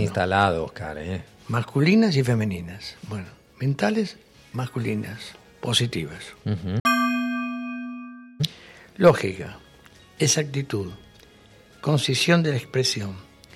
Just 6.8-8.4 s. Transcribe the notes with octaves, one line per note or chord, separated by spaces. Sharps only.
B3 D6 G6 D#7